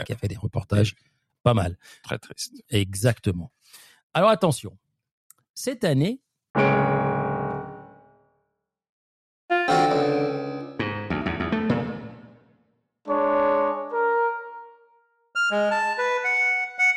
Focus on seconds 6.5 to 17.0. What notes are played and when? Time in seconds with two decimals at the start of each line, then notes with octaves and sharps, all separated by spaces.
6.55 D1 C#3 G#3 C#5 D7
9.50 F4
9.68 D3 C4 F4 F#4
9.92 C#2
10.79 G#2
11.10 D2
11.26 E2
11.40 E2
11.52 A3
11.69 A#2
13.08 G#3 D4 C#5
13.92 A#4
15.35 F6
15.51 G#3
15.71 A5
15.98 B4
16.24 F#5
16.79 F#5